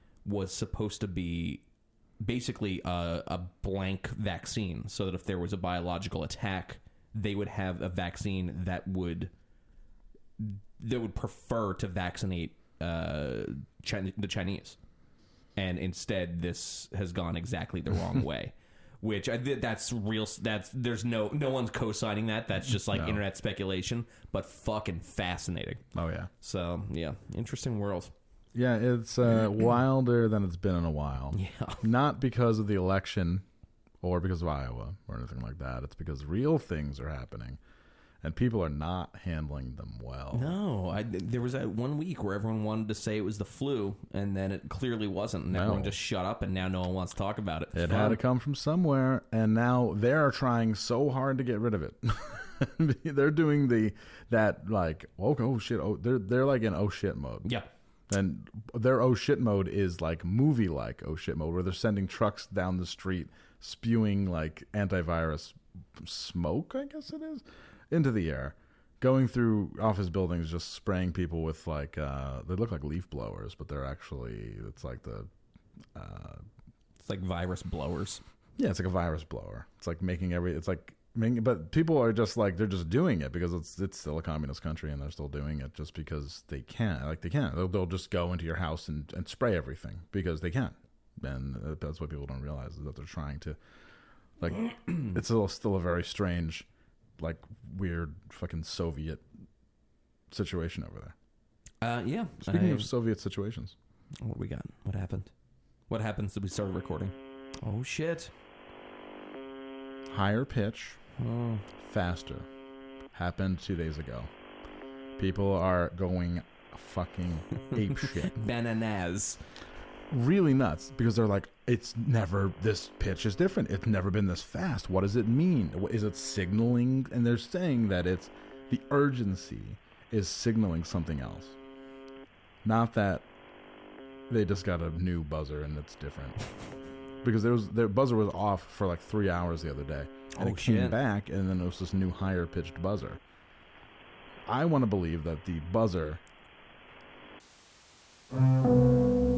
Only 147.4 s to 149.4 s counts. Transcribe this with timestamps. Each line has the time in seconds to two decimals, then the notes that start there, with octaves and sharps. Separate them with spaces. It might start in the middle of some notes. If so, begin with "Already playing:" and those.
148.30 C3
148.65 C2 B3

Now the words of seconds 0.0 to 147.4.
was supposed to be basically a, a blank vaccine, so that if there was a biological attack, they would have a vaccine that would that would prefer to vaccinate uh, China, the Chinese, and instead this has gone exactly the wrong way. Which I that's real. That's there's no no one's co-signing that. That's just like No. internet speculation, but fucking fascinating. Oh yeah. So yeah, interesting world. Yeah, it's uh, wilder than it's been in a while. Yeah. Not because of the election or because of Iowa or anything like that. It's because real things are happening and people are not handling them well. No, I, there was that one week where everyone wanted to say it was the flu, and then it clearly wasn't, and No. everyone just shut up, and now no one wants to talk about it. It had to come from somewhere, and now they're trying so hard to get rid of it. they're doing the that like oh, oh shit oh they're they're like in oh shit mode. Yeah. And their oh shit mode is like movie like oh shit mode where they're sending trucks down the street spewing like antivirus smoke, I guess it is, into the air. Going through office buildings just spraying people with like uh they look like leaf blowers, but they're actually it's like the uh It's like virus blowers. yeah, it's like a virus blower. It's like making every. It's like, making, but people are just like they're just doing it because it's it's still a communist country and they're still doing it just because they can. Like they can. They'll, they'll just go into your house and, and spray everything because they can. And that's what people don't realize is that they're trying to. Like, it's still still a very strange, like weird fucking Soviet situation over there. Uh, yeah. Speaking I- of Soviet situations, What we got? What happened? What happens Did we start recording? Oh shit! higher pitch, Hmm. faster, happened two days ago. People are going fucking ape shit. Bananas. Really nuts because they're like, it's never, this pitch is different. It's never been this fast. What does it mean? Is it signaling? And they're saying that it's the urgency is signaling something else. Not that they just got a new buzzer and it's different. Mm. Because there was their buzzer was off for like three hours the other day, and Oh, it came shit. back, and then it was this new higher pitched buzzer. I want to believe that the buzzer.